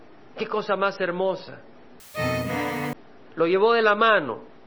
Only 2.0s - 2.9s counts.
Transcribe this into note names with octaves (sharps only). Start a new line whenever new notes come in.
F2 B2 D#3 A4 D#5
D3 A#3 B3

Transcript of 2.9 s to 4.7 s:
Lo llevó de la mano,